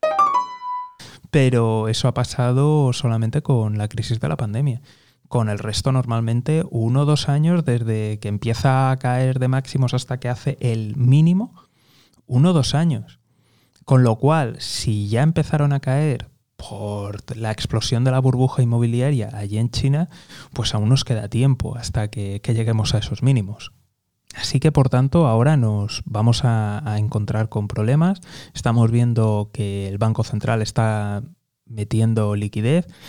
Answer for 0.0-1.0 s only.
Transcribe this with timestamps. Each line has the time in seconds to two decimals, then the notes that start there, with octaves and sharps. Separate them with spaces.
0.03 D#5
0.11 G5
0.19 D6
0.26 C#6
0.34 B5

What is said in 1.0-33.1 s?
pero eso ha pasado solamente con la crisis de la pandemia con el resto normalmente uno o dos años desde que empieza a caer de máximos hasta que hace el mínimo, uno o dos años. Con lo cual, si ya empezaron a caer por la explosión de la burbuja inmobiliaria allí en China, pues aún nos queda tiempo hasta que, lleguemos a esos mínimos. Así que por tanto ahora nos vamos a, a, encontrar con problemas. Estamos viendo que el Banco Central está metiendo liquidez.